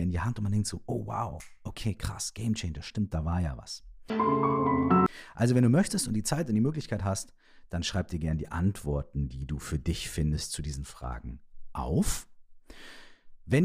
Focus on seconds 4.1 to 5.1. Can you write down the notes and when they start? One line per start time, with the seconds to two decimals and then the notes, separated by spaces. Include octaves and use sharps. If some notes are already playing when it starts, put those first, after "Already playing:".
Already playing: A3
4.19 C6
4.27 C#3
4.43 C#6
4.59 F2
4.66 B5
4.90 F#3 E6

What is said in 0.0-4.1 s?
in die Hand und man denkt so, oh wow, okay, krass, Game Changer, stimmt, da war ja was.